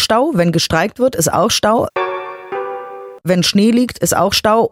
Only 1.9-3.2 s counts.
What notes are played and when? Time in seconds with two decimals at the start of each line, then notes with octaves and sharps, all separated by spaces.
1.96 F#4 A#4 C#5 A5 D6
2.52 G4 B4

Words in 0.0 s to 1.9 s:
Stau. Wenn gestreikt wird, ist auch Stau.